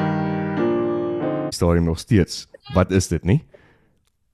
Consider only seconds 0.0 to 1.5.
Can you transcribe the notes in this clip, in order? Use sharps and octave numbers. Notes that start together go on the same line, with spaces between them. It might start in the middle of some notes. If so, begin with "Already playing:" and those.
Already playing: G2 D#3 G3
A#2 F3 A#3 D4
D3 F3 C4 D#4